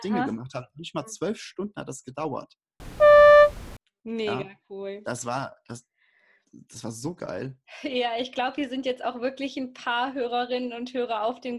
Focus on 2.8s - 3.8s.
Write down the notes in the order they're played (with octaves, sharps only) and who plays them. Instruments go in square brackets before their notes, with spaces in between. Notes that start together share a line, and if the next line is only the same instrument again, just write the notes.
[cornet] D5